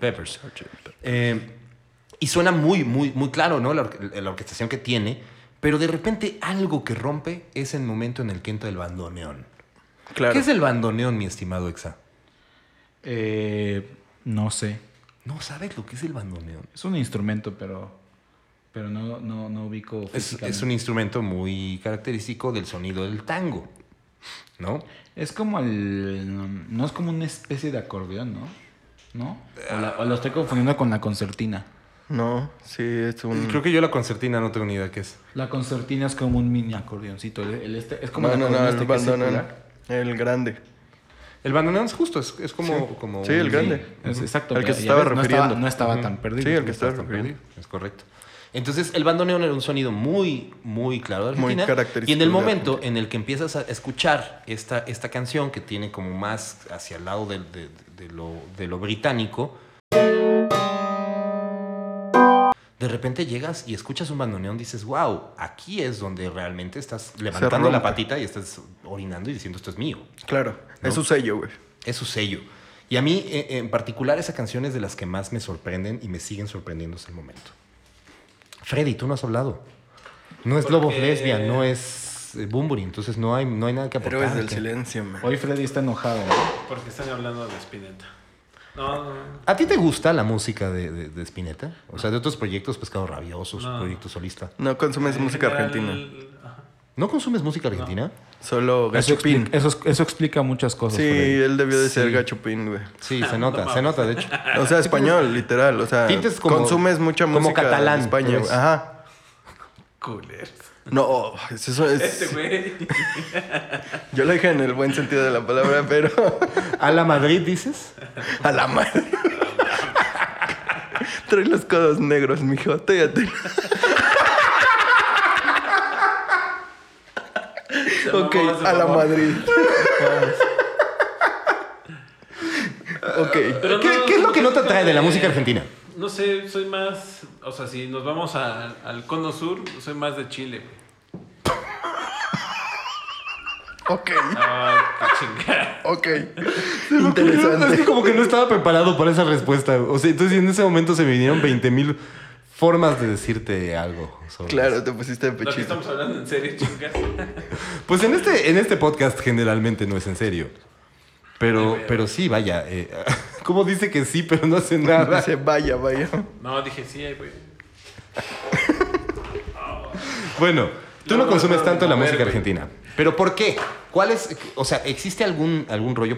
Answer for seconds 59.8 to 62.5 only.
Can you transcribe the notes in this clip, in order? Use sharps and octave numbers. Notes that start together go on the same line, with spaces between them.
F#3 A3 D#5
G3 G#3 D#6
B3 G5 C6